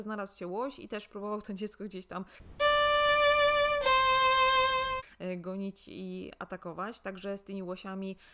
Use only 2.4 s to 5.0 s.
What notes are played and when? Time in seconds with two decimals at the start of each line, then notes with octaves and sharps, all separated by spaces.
2.60 D5
3.83 C5